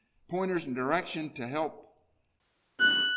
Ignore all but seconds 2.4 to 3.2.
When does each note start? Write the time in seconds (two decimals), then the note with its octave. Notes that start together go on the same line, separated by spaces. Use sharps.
2.80 F#6